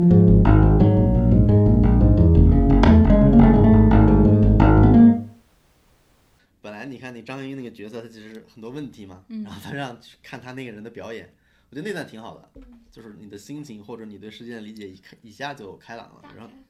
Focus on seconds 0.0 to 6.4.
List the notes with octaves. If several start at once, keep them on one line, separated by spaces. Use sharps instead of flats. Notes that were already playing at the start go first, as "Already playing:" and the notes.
Already playing: F3
G#2
G#1
G#1
G#2
G#2 F#3
A#1
A#1
G#2
G#2 G#3
A#1
A#1
G#2
E2
F#1
C#3
F#1
E2 A3
F#1
G#3
C#3
A#3
F#1 A3
G#2 G#3
A3
G#1
G#1
G#2
G#2
G#1
G#1
G#2
B3
A#3